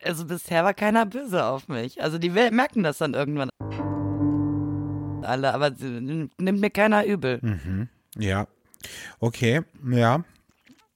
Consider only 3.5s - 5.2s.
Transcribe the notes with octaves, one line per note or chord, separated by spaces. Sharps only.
G#1
G2 D3
G#1
G2 D3